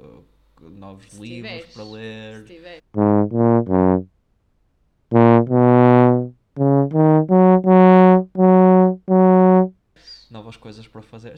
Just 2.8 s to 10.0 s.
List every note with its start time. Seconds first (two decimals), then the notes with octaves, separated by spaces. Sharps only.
2.97 G#2
3.33 A#2
3.69 F#2
5.13 A#2
5.50 B2
6.58 C#3
6.93 D#3
7.30 F#3
7.66 F#3
8.38 F#3
9.10 F#3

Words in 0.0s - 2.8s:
eh, novos Se livros tiveres. para ler.